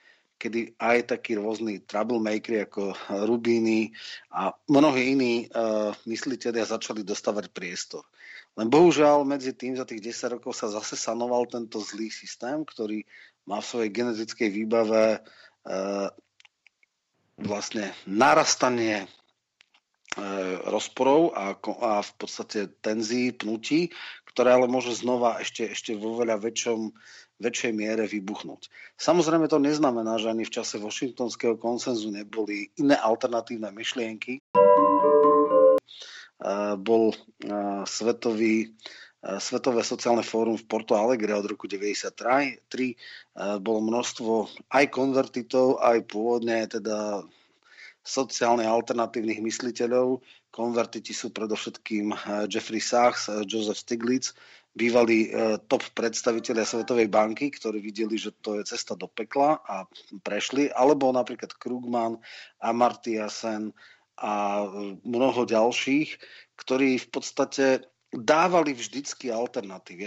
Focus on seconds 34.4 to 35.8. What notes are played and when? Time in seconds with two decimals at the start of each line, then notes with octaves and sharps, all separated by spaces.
34.55 B4 D5 B5
34.77 D4 C6
35.00 A4 D5
35.23 D4 C6
35.46 A4 C5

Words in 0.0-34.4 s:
kedy aj takí rôzni troublemakery ako Rubíny a mnohí iní uh, mysliteľia začali dostávať priestor. Len bohužiaľ medzi tým za tých 10 rokov sa zase sanoval tento zlý systém, ktorý má v svojej genetickej výbave uh, vlastne narastanie rozporov a, a v podstate tenzí, pnutí, ktoré ale môže znova ešte, ešte vo veľa väčšom, väčšej miere vybuchnúť. Samozrejme to neznamená, že ani v čase Washingtonského konsenzu neboli iné alternatívne myšlienky.